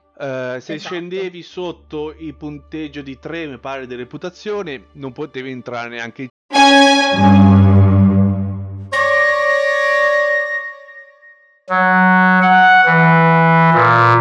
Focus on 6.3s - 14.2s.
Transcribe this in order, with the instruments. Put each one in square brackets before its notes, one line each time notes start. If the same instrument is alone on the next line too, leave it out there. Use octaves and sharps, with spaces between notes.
[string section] C#4 G#5
G2
[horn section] C#5 D5 [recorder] A#6
[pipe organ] F#3
F#5
E3
A#2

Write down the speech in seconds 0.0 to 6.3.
Eh, se Esatto. scendevi sotto il punteggio di 3, mi pare, di reputazione, non potevi entrare neanche in